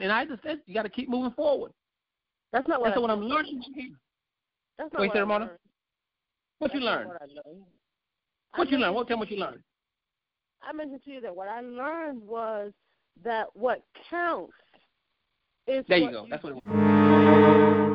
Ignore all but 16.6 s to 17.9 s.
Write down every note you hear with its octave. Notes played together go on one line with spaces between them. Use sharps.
G#2 D3 D#3 A3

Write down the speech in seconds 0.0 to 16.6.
And I just said you got to keep moving forward. That's not what. That's I what I'm learning. That's not Wait, what I learned. What you learn? What. What you learn? What tell me what you you- learned? I mentioned to you that what I learned was that what counts is There you what go. That's what it do.